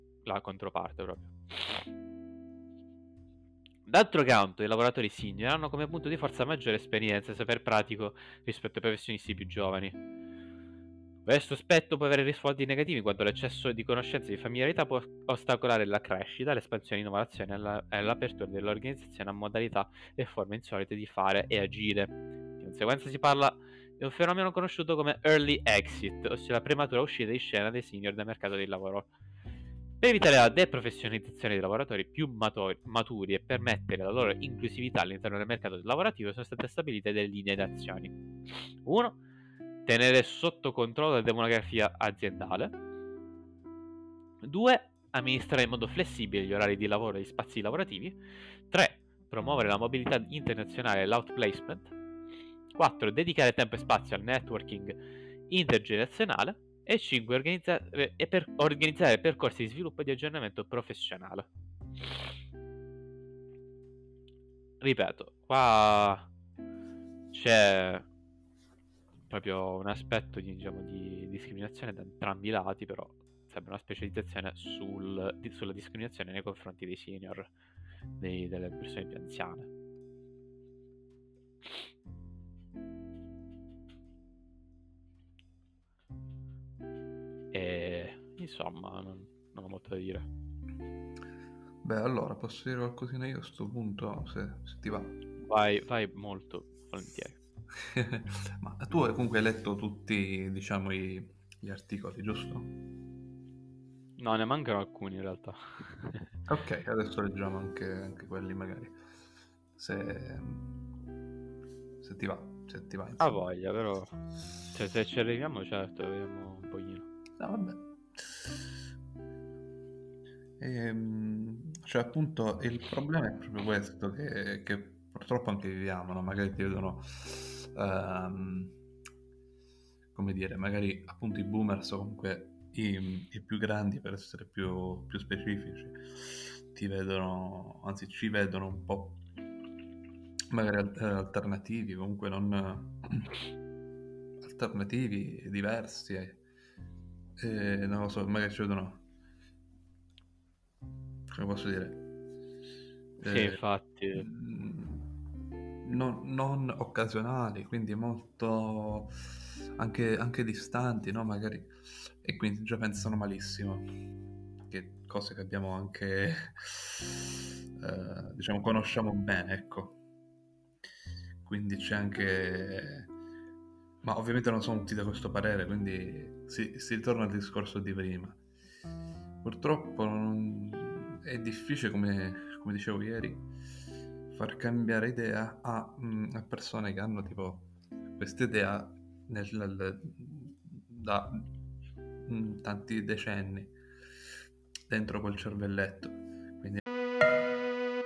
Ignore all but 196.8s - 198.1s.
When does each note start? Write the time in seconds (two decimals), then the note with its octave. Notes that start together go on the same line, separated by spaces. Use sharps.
196.86 B3
197.21 D#5 F6 C7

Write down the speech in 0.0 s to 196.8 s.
la controparte proprio. D'altro canto, i lavoratori senior hanno come punto di forza maggiore esperienza e saper pratico rispetto ai professionisti più giovani. Questo aspetto può avere risvolti negativi quando l'eccesso di conoscenza e di familiarità può ostacolare la crescita, l'espansione, l'innovazione e l'apertura dell'organizzazione a modalità e forme insolite di fare e agire. Di conseguenza si parla di un fenomeno conosciuto come early exit, ossia la prematura uscita di scena dei senior dal mercato del lavoro. Per evitare la deprofessionalizzazione dei lavoratori più maturi e permettere la loro inclusività all'interno del mercato lavorativo sono state stabilite delle linee d'azione. 1 tenere sotto controllo la demografia aziendale. 2. Amministrare in modo flessibile gli orari di lavoro e gli spazi lavorativi. 3. Promuovere la mobilità internazionale e l'outplacement. 4. Dedicare tempo e spazio al networking intergenerazionale. E 5. Organizzare, e per, organizzare percorsi di sviluppo e di aggiornamento professionale. Ripeto, qua c'è proprio un aspetto di, diciamo, di discriminazione da entrambi i lati, però serve una specializzazione sul, di, sulla discriminazione nei confronti dei senior, dei, delle persone più anziane. E insomma, non, non ho molto da dire. Beh, allora posso dire qualcosina io a questo punto, se, se ti va. Vai, vai molto volentieri. Ma tu comunque hai letto tutti, diciamo, i, gli articoli, giusto? No, ne mancano alcuni in realtà. ok, adesso leggiamo anche, anche quelli magari. Se, se ti va, se ti va. Ha voglia, però... Cioè, se ci arriviamo, certo, vediamo un pochino. No, vabbè. Ehm, cioè, appunto, il problema è proprio questo, che, che purtroppo anche viviamo, no? Magari ti vedono um, come dire, magari appunto i boomers o comunque i, i più grandi per essere più, più, specifici ti vedono, anzi ci vedono un po' magari alternativi, comunque non alternativi, diversi e, e non lo so, magari ci vedono come posso dire? Sì, eh, infatti non, non occasionali, quindi molto anche, anche distanti, no? Magari, e quindi già pensano malissimo. Che cose che abbiamo anche, eh, diciamo, conosciamo bene, ecco. Quindi c'è anche... Ma ovviamente non sono tutti da questo parere, quindi si, si ritorna al discorso di prima. Purtroppo non... è difficile, come, come dicevo ieri, far cambiare idea a, mm, a persone che hanno tipo questa idea da mm, tanti decenni dentro quel cervelletto quindi